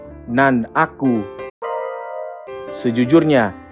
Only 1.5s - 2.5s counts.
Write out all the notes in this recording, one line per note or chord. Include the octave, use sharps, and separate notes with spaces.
A#4 C5 D5 D#5 F5 B5